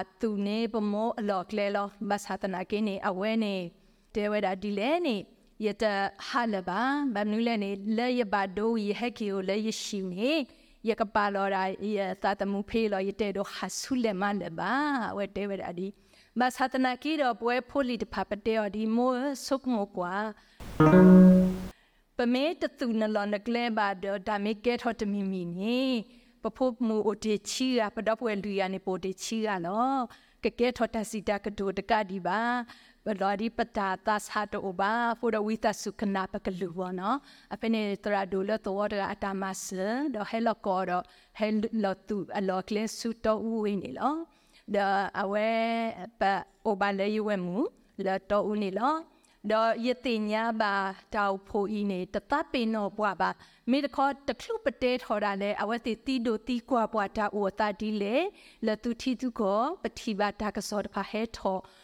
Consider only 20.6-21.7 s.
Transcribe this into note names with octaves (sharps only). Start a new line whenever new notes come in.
D#3
D#4
F#3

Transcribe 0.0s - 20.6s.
သူနေပမောအလောကလဲလောမဆာတနာကင်းနေအဝဲနေတဲဝဲတာဒီလဲနေယတဟာလဘာဘနူလဲနေလဲရပါဒိုယဟက်ကီကိုလဲရရှိနေယကပါလောရာယသတမှုဖေးလောယတဲ့တော့ဟာဆုလက်မလဘာဝဲတဲဝဲတာဒီမဆာတနာကီတော့ပွဲဖိုလီတဖပတဲော်ဒီမိုးဆုကမောကွာ